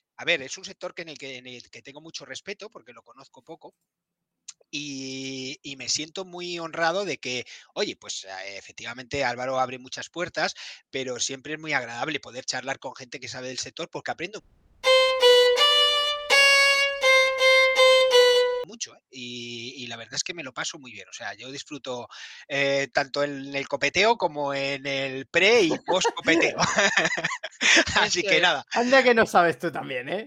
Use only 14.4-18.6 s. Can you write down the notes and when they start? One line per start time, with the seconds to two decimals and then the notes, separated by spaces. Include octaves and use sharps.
14.84 C5
15.20 B4
15.57 D5
16.29 C#5
17.02 C5
17.38 C5
17.75 C5
18.11 B4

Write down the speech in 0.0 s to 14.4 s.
a ver, es un sector que en, el que, en el que tengo mucho respeto porque lo conozco poco. Y, y me siento muy honrado de que, oye, pues eh, efectivamente Álvaro abre muchas puertas, pero siempre es muy agradable poder charlar con gente que sabe del sector porque aprendo